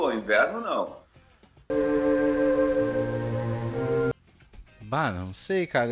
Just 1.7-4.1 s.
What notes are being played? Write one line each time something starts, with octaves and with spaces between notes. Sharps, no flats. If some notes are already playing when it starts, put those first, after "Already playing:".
Already playing: D3 C5
A#2
C3 A#4